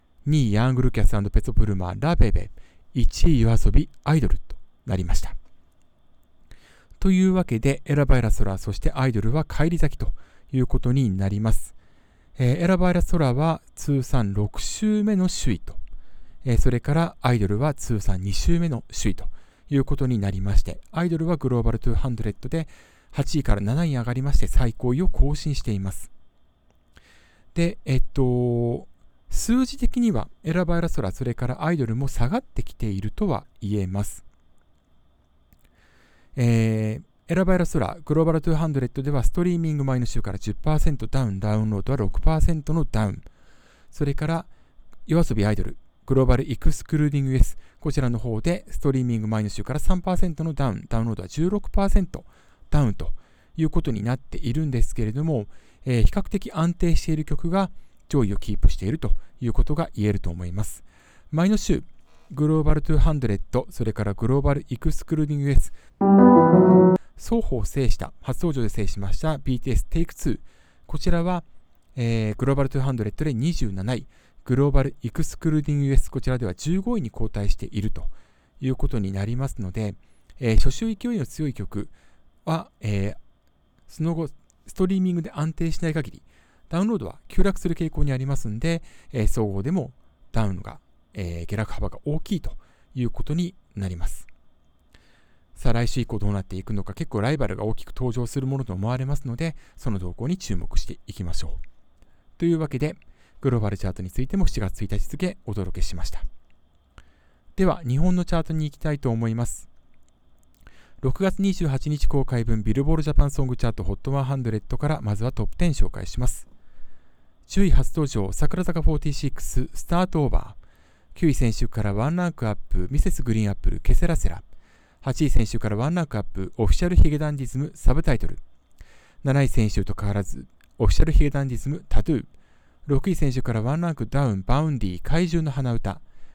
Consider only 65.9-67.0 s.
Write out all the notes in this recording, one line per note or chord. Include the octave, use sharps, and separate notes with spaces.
G3
B3
E3
F#3
F#3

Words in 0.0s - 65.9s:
2位、ヤングルキャスペソプルマラベベ。1位、夜遊びアイドルと なりました。というわけで、エラバイラソラ、そしてアイドルは帰り咲きということになります。えー、エラバイラソラは通算6週目の首位と、えー、それからアイドルは通算2週目の首位と いうことになりまして、アイドルはグローバル200で 8位から7位に上がりまして最高位を更新しています。で、えっと、数字的にはエラバイラソラ、それからアイドルも下がってきているとは言えます。えー、エラバイラソラ、グローバル200ではストリーミング前の週から10%ダウン、ダウンロードは6%のダウン。それから、夜遊びアイドル、グローバルエクスクルーディング S、こちらの方でストリーミング前の週から3%のダウン、ダウンロードは16% ダウンということになっているんですけれども、えー、比較的安定している曲が上位をキープしているということが言えると思います。前の週、グローバル200、それからグローバルエクスクルーディング S、